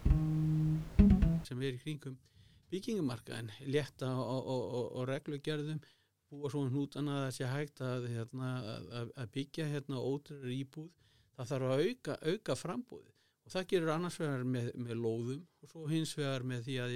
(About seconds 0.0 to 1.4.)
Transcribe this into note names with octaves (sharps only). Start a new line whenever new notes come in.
C#3
D#3
G#3
F#3
E3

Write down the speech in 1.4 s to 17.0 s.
sem er í kringum byggingumarkaðin létta og, og, og, og reglugerðum búa svo hnútan að það sé hægt að, hérna, að, að byggja hérna ótrúður íbúð. Það þarf að auka, auka frambúði og það gerur annars vegar með, með lóðum og svo hins vegar með því að,